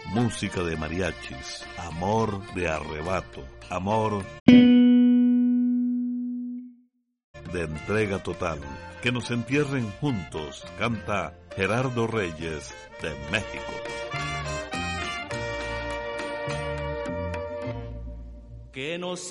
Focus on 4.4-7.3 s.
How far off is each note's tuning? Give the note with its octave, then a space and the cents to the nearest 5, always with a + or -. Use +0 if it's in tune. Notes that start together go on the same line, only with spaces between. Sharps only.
B3 -10